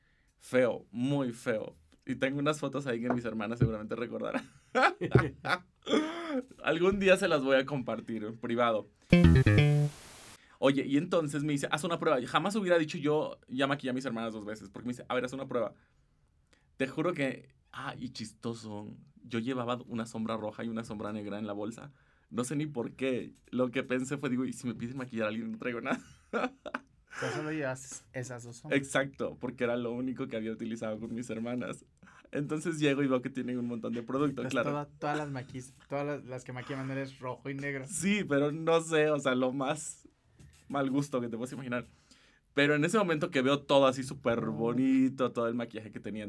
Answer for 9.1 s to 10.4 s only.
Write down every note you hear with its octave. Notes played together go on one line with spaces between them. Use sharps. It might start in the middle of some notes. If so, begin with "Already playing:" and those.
F3
E2
C3
G#2
D3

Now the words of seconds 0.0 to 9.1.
Feo, muy feo. Y tengo unas fotos ahí que mis hermanas seguramente recordarán. Algún día se las voy a compartir en privado.